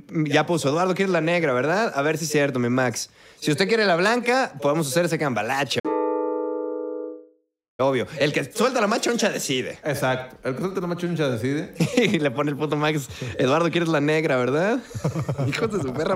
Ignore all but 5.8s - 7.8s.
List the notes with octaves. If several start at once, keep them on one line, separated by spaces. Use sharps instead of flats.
D#4 G#4 A4 B4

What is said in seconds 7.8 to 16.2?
obvio. El que suelta la más choncha decide. Exacto. El que suelta la más choncha decide. y le pone el puto Max. Eduardo, quieres la negra, ¿verdad? Hijos de su perra